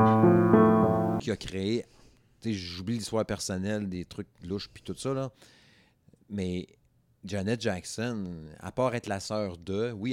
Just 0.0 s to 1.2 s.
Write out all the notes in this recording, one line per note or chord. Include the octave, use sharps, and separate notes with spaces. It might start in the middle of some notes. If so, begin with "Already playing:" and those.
Already playing: A2
F3
A3
A2